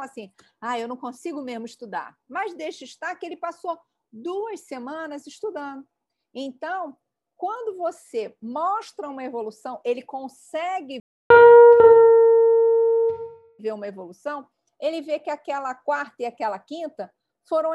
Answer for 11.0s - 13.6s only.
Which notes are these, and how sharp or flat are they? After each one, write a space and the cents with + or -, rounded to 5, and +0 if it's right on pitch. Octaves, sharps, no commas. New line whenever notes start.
A#4 +25
A#4 -35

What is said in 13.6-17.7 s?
ver uma evolução, ele vê que aquela quarta e aquela quinta foram